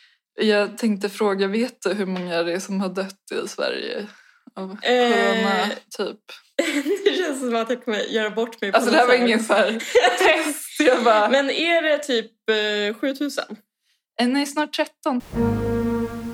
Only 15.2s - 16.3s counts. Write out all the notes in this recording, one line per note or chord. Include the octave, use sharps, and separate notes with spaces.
G#1 G#2 A#3